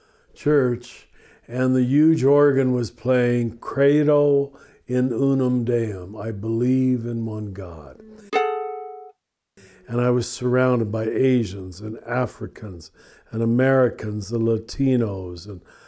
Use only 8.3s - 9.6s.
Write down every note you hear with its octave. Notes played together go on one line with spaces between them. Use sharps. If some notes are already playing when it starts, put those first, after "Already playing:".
G#4 A4 F#5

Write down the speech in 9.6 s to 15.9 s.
And I was surrounded by Asians and Africans and Americans, the Latinos, and